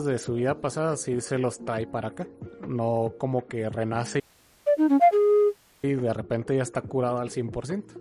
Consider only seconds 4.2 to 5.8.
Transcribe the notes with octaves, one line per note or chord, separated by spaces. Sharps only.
D5
D#4
C#4
F5
G#4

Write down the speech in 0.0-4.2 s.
de su vida pasada sí se los trae para acá. No como que renace